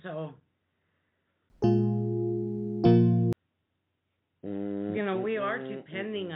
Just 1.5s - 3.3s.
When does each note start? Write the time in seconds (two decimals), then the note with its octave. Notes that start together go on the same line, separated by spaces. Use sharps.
1.62 A#2 G#3 F4 G#4
2.84 A#2 F3 A#3 F4